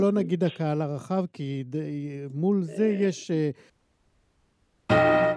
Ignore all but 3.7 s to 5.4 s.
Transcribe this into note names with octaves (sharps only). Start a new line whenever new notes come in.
B1 F2 D#5